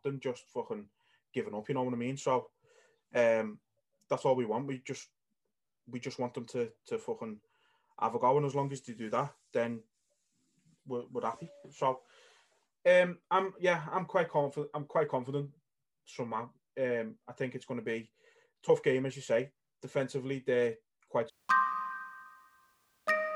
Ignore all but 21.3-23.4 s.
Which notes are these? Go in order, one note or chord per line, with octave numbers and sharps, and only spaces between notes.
C6 D6 D#6 G6 A#6
D#5 D#6 A#6 D7